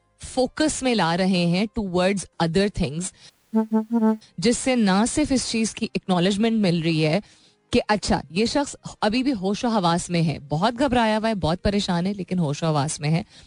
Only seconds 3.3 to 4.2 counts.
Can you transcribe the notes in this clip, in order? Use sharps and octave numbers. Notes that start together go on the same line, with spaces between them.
A3
A3
A#3
A3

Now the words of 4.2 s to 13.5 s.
जिससे ना सिर्फ़ इस चीज़ की एक्नोलेजमेंट मिल रही है कि अच्छा ये शख्स अभी भी होशो हवास में है। बहुत घबराया हुआ है, बहुत परेशान है, लेकिन होशो हवास में है।